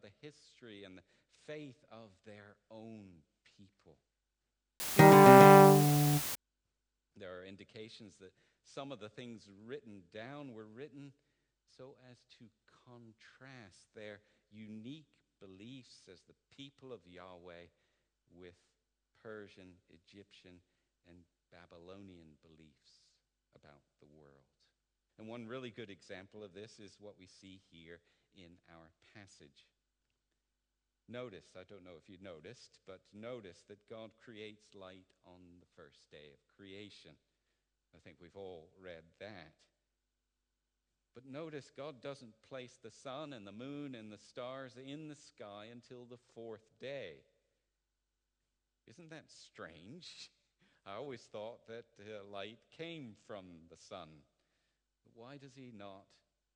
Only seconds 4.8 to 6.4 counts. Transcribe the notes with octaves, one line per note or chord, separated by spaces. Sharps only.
D#3 G3
D3
C3
D3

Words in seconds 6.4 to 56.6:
There are indications that some of the things written down were written so as to contrast their unique beliefs as the people of Yahweh with Persian, Egyptian, and Babylonian beliefs about the world. And one really good example of this is what we see here in our passage. Notice, I don't know if you noticed, but notice that God creates light on the first day of creation. I think we've all read that. But notice God doesn't place the sun and the moon and the stars in the sky until the fourth day. Isn't that strange? I always thought that uh, light came from the sun. Why does he not